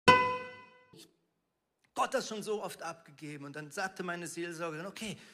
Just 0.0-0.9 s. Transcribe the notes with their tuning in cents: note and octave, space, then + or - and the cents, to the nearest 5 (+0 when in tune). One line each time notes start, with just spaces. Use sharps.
B4 +30